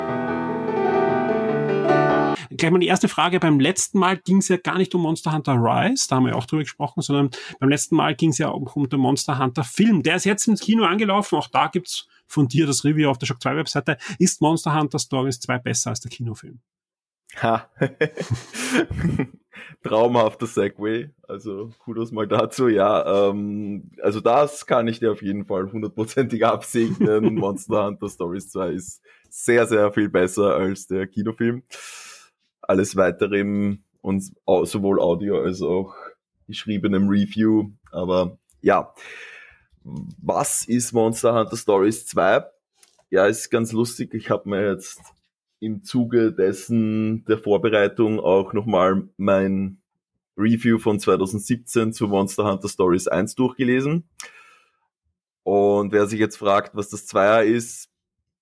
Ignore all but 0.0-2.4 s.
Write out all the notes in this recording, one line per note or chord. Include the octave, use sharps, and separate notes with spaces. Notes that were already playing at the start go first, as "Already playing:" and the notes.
Already playing: E2 E4 G4
B2
E2
A3
A3 A4
G4
E2 F#4
E4 G4
B2
A3
D3
G3
E4
D3 D4 F#4
D2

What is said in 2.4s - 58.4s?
Gleich mal die erste Frage. Beim letzten Mal ging es ja gar nicht um Monster Hunter Rise, da haben wir auch drüber gesprochen, sondern beim letzten Mal ging es ja um, um den Monster Hunter Film. Der ist jetzt ins Kino angelaufen. Auch da gibt's von dir das Review auf der Shock 2 Webseite. Ist Monster Hunter Stories 2 besser als der Kinofilm? Ha. Traumhafter Segway. Also Kudos mal dazu. Ja, ähm, also das kann ich dir auf jeden Fall hundertprozentig absegnen. Monster Hunter Stories 2 ist sehr, sehr viel besser als der Kinofilm. Alles weitere im, und sowohl Audio als auch geschriebenem Review. Aber ja, was ist Monster Hunter Stories 2? Ja, ist ganz lustig. Ich habe mir jetzt im Zuge dessen der Vorbereitung auch nochmal mein Review von 2017 zu Monster Hunter Stories 1 durchgelesen. Und wer sich jetzt fragt, was das Zweier ist,